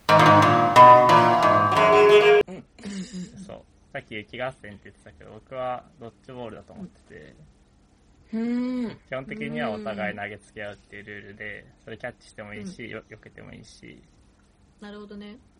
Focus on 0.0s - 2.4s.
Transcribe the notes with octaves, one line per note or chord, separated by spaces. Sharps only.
G#2 D#3
A#2
G#2
A#2
B2
A#2 E3
G#2
F#3
F#2 G#3
F#3
G#3
A#3